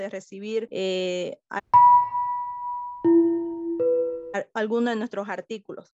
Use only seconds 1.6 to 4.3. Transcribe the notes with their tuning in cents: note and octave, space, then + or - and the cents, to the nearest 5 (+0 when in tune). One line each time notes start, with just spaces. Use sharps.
B5 -20
E4 +35
B4 +0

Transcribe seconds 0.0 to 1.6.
de recibir eh,